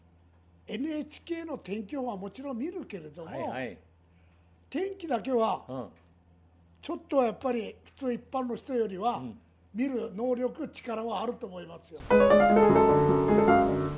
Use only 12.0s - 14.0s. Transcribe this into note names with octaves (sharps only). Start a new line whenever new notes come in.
G#3 B4
C#5
G#3 D5
F5
G#3
A4
G#4
F#2
A4
D3
F#2
G#3 G#4
A4
F#2 F5
D3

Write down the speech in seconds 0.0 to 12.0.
NHK の天気予報はもちろん見るけれども、はいはい。天気だけはうん。ちょっとはやっぱり普通一般の人よりはん。見る能力力はあると思いますよ。